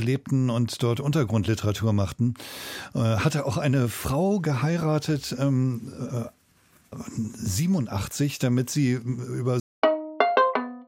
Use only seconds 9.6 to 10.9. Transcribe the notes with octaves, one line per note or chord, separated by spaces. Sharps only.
D#4
F5
C5
B3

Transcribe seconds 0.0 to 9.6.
lebten und dort Untergrundliteratur machten. Äh, hatte auch eine Frau geheiratet, ähm, äh, 87, damit sie über